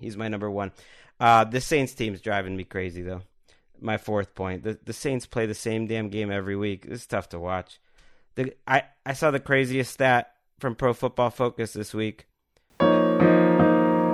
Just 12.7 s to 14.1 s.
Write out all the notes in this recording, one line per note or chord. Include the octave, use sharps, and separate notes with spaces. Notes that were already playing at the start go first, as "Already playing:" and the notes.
F3 A#3 D#4 C#5
F3 A#3 D#4
F3 A#3 D#4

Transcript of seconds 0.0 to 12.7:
He's my number one. Uh, the Saints team's driving me crazy though. My fourth point: the the Saints play the same damn game every week. It's tough to watch. The, I I saw the craziest stat from Pro Football Focus this week.